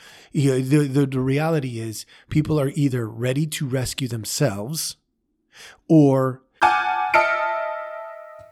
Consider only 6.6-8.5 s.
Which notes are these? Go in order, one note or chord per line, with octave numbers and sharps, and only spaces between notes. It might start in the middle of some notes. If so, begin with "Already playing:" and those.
F#5 G#5 A5 D6 F6 G6
D#5 E5 A5 F6 C#7 D7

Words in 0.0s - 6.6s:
You know, the, the, the reality is people are either ready to rescue themselves or